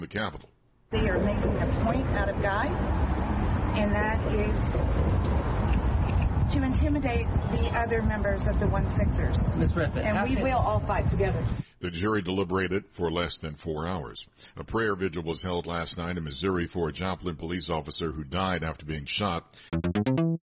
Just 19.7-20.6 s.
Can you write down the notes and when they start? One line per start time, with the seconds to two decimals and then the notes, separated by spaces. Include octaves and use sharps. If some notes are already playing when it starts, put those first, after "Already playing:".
19.73 E2
19.84 F2
19.95 G#2
20.06 C3
20.18 E3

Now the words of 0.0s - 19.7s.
the Capitol. They are making a point out of Guy, and that is to intimidate the other members of the One Sixers. Ms. Griffith, and we will all fight together. The jury deliberated for less than four hours. A prayer vigil was held last night in Missouri for a Joplin police officer who died after being shot.